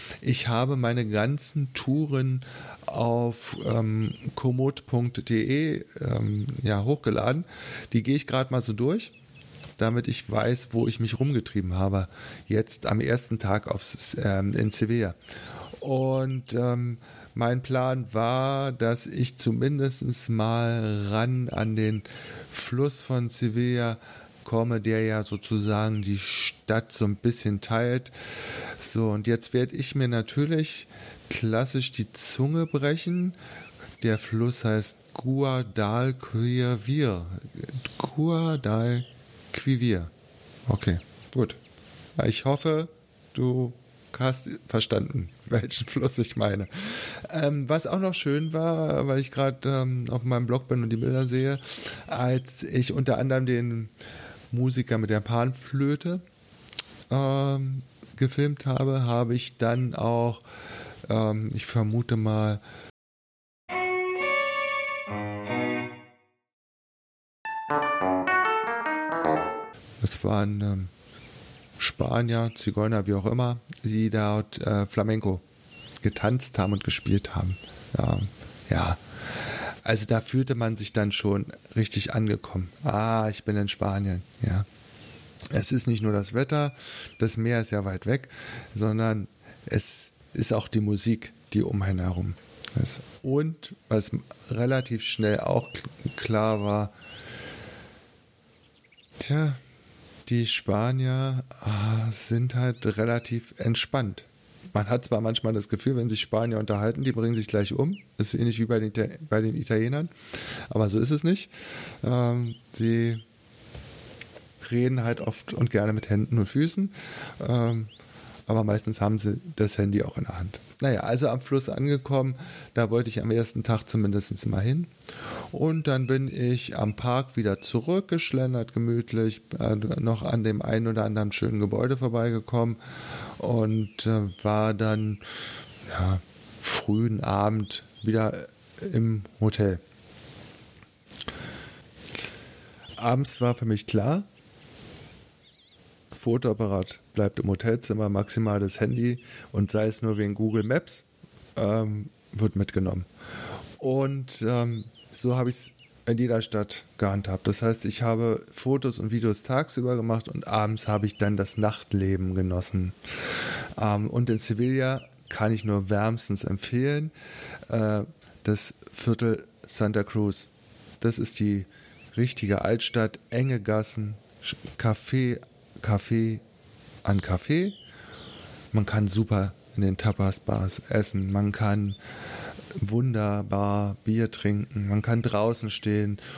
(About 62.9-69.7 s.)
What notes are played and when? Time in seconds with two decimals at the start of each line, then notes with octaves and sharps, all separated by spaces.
63.69 F#4
64.18 C#5 D5
65.07 G#2
65.44 B2 D#4
67.45 A5
67.70 D3
67.82 D5
68.01 F#2
68.27 F#4
68.45 A4
68.67 A#3
68.86 D#4
69.12 E3
69.25 D#2
69.36 A4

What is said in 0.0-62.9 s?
Ich habe meine ganzen Touren auf ähm, komoot.de ähm, ja, hochgeladen. Die gehe ich gerade mal so durch damit ich weiß, wo ich mich rumgetrieben habe. Jetzt am ersten Tag aufs, ähm, in Sevilla. Und ähm, mein Plan war, dass ich zumindest mal ran an den Fluss von Sevilla komme, der ja sozusagen die Stadt so ein bisschen teilt. So, und jetzt werde ich mir natürlich klassisch die Zunge brechen. Der Fluss heißt Guadalquivir. Guadalquivir. Okay, gut. Ich hoffe, du hast verstanden, welchen Fluss ich meine. Ähm, was auch noch schön war, weil ich gerade ähm, auf meinem Blog bin und die Bilder sehe, als ich unter anderem den Musiker mit der Panflöte ähm, gefilmt habe, habe ich dann auch, ähm, ich vermute mal,